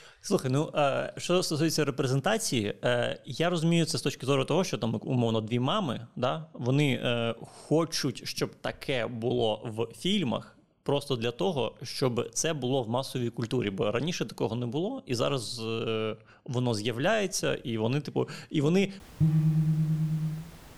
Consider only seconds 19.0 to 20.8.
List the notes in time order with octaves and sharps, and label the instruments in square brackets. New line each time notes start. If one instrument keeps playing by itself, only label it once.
[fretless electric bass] D#3 E3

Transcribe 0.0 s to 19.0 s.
Слухай, ну е, що стосується репрезентації, е, я розумію це з точки зору того, що там умовно дві мами, да, вони е, хочуть, щоб таке було в фільмах просто для того, щоб це було в масовій культурі. Бо раніше такого не було, і зараз е, воно з'являється, і вони, типу, і вони